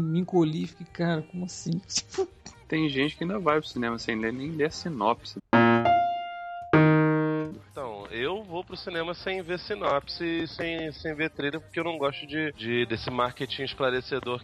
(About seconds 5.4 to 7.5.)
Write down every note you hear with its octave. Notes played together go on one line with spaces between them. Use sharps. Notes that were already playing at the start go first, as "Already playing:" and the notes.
A#2
F5
D#3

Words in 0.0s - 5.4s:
me encolhi, fiquei, cara, como assim? Tipo, tem gente que ainda vai pro cinema sem ler, nem ler a sinopse.